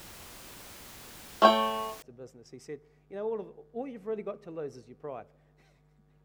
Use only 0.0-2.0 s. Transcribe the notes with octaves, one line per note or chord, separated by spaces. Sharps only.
A3 C#5 G5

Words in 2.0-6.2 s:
to business. He said, you know, all of all you've really got to lose is your pride.